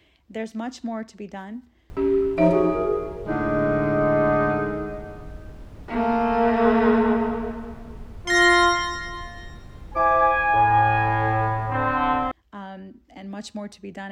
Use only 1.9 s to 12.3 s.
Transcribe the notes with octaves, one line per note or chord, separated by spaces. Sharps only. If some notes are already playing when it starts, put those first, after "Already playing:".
C#4 G4
F3 D#4 C#5 E5
F#4 G#4
A#4
A2 D3 G#3 D#4
A3 A#3
F4 C6 A#6
E4 C5 G#5 D6
A2
D3 C4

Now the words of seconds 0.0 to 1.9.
There's much more to be done